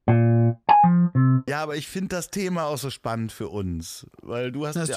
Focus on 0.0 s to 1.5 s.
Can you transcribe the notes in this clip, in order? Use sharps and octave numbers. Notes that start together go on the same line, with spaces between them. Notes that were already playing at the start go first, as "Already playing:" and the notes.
A#2
G#5
F3
C3